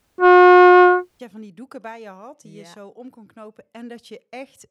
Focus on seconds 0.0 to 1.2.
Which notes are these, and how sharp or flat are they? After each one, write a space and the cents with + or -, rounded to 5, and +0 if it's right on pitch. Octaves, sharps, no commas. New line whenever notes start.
F#4 -45